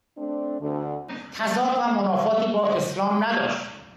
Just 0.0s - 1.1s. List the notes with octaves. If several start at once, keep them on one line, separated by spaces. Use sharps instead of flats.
A3 C4 D4
D2 D3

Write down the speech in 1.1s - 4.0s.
تضاد و منافاتی با اسلام نداشت.